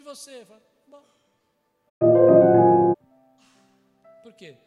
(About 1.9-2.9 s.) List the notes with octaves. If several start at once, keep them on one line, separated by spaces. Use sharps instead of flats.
A#2 D#5
C5
F#3 C#4 D#5
F#5
A#2 G#5